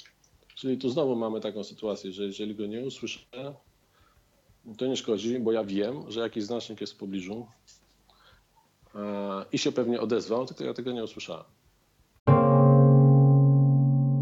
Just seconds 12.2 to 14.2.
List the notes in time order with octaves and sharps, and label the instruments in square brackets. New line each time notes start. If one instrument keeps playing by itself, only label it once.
[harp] C#3 A#3 C4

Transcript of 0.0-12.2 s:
Czyli tu znowu mamy taką sytuację, że jeżeli go nie usłyszę, to nie szkodzi, bo ja wiem, że jakiś znacznik jest w pobliżu e, i się pewnie odezwał, tylko ja tego nie usłyszałem.